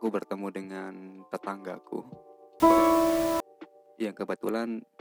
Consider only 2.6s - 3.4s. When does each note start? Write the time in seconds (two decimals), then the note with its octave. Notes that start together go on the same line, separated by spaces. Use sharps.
2.62 E4
2.70 C#5
2.78 D5